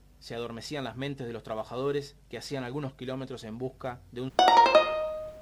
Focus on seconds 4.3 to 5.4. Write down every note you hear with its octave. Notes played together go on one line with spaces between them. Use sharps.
F#5
A#5
A#4
C5
D#5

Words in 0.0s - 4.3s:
se adormecían las mentes de los trabajadores que hacían algunos kilómetros en busca de un